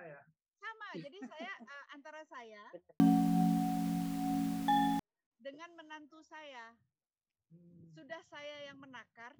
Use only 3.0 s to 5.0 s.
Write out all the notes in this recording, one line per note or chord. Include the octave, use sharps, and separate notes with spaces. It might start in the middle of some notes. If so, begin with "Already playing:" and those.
Already playing: F3 A3 C#4 F#5
G#5